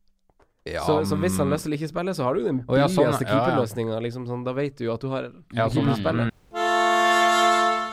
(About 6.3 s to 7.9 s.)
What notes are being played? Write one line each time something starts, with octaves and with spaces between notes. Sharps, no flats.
A3 F4 A4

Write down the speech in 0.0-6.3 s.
Ja, så, så hvis han mm, Løssel ikke spiller, så har du den billigste ja, sånn, ja, ja. keeperløsninga. Liksom sånn, da vet du jo at du har ja, sånn, keeperspiller.